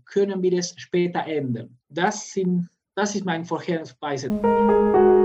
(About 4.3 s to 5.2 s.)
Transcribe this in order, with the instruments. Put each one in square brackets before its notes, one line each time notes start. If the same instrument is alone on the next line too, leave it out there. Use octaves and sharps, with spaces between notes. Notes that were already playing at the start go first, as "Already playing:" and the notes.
Already playing: [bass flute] G#3
[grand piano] A#4
G#4
F#4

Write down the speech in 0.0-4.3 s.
Können wir es später ändern? Das, sind, das ist meine Vorgehensweise.